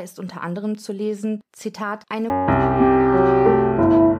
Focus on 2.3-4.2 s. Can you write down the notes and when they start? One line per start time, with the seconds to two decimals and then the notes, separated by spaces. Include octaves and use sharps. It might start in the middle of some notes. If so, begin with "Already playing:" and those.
Already playing: F#2
2.48 C2 G4
2.80 C3
3.13 F#3
3.46 A3
3.78 G1 E4